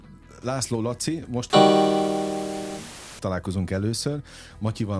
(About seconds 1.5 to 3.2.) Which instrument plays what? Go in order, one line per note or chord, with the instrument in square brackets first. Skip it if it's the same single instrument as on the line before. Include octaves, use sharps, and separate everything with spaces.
[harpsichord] D#3 G3 F#4